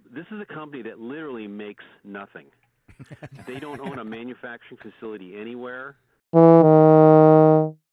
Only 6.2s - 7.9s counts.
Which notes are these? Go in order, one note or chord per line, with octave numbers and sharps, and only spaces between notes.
E3
D#3